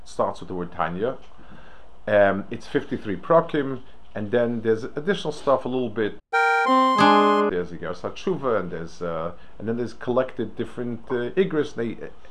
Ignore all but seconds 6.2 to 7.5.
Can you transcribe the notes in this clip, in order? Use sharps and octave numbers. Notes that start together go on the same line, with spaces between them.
A#4 G5
C4 C6
G#3 D4 G#4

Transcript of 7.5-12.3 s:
There's a Tshuva, and there's uh, and then there's collected different uh, igris. They uh,